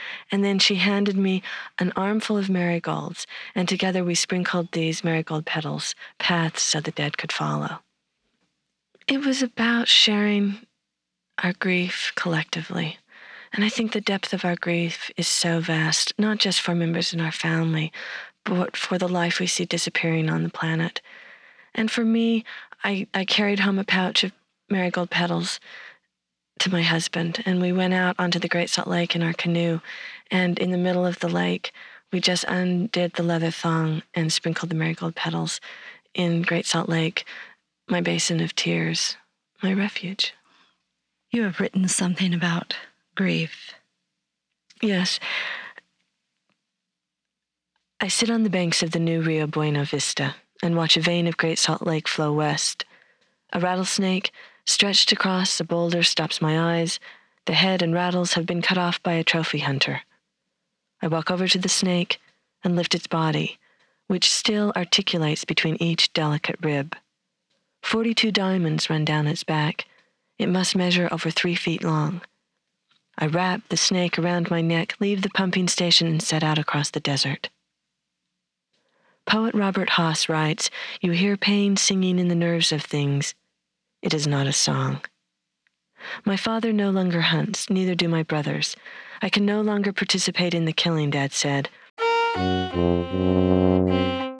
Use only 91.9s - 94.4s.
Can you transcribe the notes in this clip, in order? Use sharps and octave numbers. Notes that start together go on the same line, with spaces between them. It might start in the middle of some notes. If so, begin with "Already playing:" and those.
A#4
F#2 F#4
F2 C4
F#2
C4